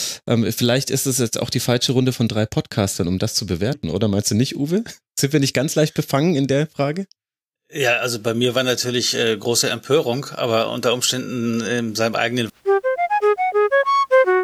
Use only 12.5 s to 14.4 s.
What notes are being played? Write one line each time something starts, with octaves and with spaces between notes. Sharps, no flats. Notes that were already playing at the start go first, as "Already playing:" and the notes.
G4
C5
F5
G#5
G#4
F#5
G#4
C#5
C#6
C5
F#4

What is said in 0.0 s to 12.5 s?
ähm, vielleicht ist es jetzt auch die falsche Runde von drei Podcastern, um das zu bewerten, oder meinst du nicht, Uwe? Sind wir nicht ganz leicht befangen in der Frage? Ja, also bei mir war natürlich äh, große Empörung, aber unter Umständen in seinem eigenen